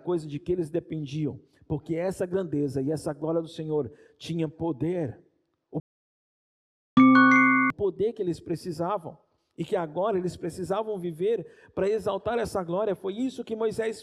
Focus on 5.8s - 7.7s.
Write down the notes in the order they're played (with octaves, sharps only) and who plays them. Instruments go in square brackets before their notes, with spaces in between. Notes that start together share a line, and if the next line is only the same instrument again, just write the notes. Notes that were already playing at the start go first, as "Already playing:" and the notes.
[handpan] C4 [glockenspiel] D6 C#7
[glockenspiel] C#6 F#6
C7 C#7